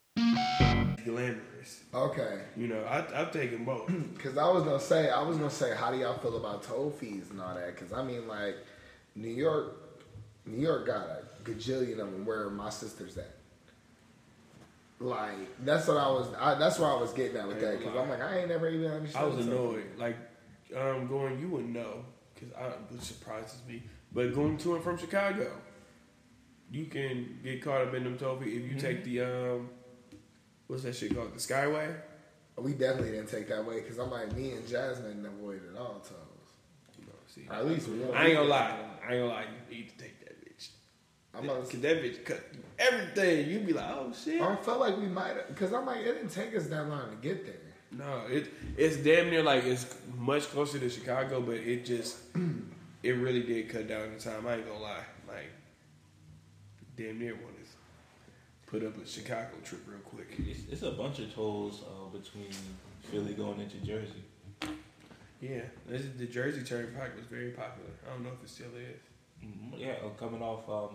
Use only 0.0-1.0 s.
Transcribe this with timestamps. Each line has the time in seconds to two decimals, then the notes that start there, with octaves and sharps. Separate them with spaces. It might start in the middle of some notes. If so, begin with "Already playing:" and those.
0.17 A#3
0.33 C#2 F#5
0.60 F#1 A#2